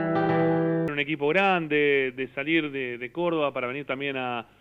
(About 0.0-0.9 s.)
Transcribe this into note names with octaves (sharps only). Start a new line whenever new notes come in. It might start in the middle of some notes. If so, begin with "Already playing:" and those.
Already playing: E3 G3
G4
E3